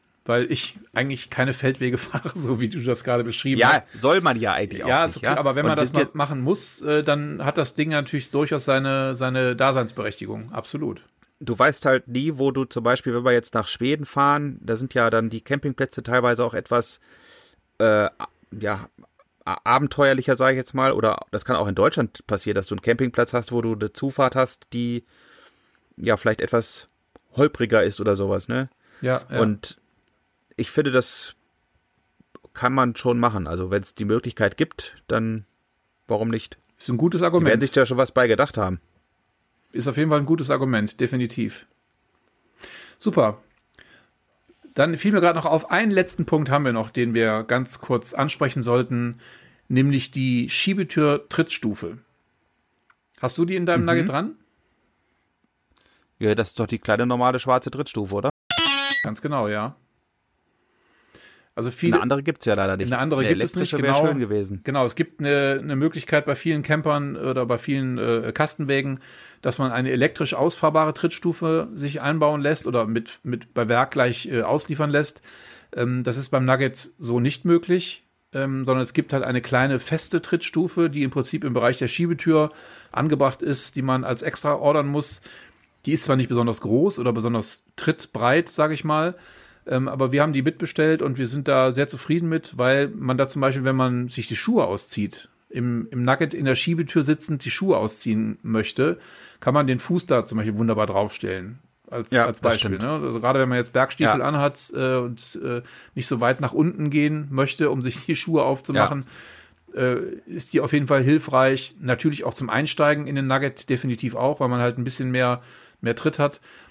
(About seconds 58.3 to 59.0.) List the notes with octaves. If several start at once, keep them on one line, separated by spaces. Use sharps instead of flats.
F5
E4
C#4